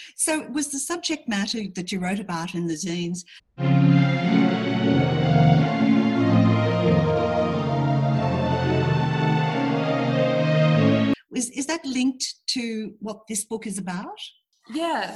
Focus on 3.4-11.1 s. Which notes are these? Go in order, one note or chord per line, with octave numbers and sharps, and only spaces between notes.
C#3 F3 C4 F4
F5
A#2 F#3 A3 C#4 F#5
F#5
F2 C3 D#3 A#3
F5
A#2 A3 C#4 F4 F5
F5
A2 F3 C4 F4 D#5
A#4
F2 D#3 A#3 F4
D#5
C#3 A3 D#4 F5
F2 C3 F#3 A3 D#4 A5
F#5
C3 D#3 A3 A5
F#5
C3 D#3 A#3 C#4 F5
D#5
D#3 A#3 D#4 C5
D#5
A2 A3 C#4 C#5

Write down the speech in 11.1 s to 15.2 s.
was is that linked to what this book is about? Yeah.